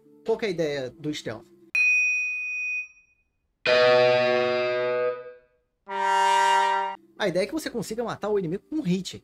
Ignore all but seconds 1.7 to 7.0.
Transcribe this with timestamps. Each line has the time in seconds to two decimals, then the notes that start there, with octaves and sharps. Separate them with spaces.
1.75 D#7
3.67 B4 D#5
5.90 G3 A#5